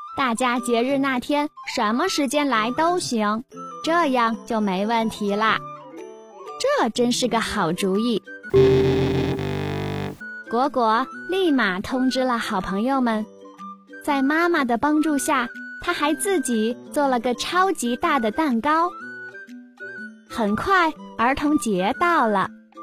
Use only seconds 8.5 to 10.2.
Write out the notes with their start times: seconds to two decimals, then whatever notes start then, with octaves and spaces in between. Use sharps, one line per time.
8.54 F1 C#3 G4
9.37 G1